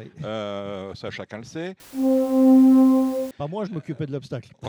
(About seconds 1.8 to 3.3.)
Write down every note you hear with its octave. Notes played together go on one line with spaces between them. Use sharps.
C4